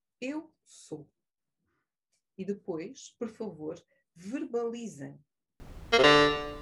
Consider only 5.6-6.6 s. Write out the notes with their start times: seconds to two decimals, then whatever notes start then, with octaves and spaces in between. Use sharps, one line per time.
5.93 A#3
5.98 C3
6.04 D3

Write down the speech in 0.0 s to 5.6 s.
eu sou. E depois, por favor, verbalizem